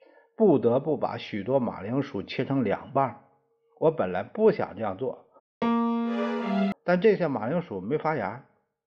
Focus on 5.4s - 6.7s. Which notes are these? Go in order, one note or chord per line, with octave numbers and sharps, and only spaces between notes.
A#3
G#4 B4 D5
G3 E5 F5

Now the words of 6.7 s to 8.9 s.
但这些马铃薯没发芽，